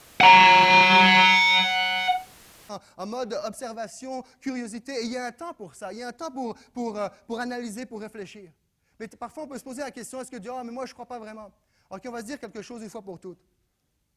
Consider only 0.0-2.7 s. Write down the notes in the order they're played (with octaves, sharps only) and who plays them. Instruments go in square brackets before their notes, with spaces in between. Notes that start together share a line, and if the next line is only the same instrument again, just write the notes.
[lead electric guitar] F#5 A#5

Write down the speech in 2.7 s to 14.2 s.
en, mode observation, curiosité, et il y a un temps pour ça, il y a un temps pour, euh, analyser, pour réfléchir. Mais parfois, on peut se poser la question, est-ce que Dieu, ah, mais moi, je ne crois pas vraiment. OK, on va se dire quelque chose une fois pour toutes.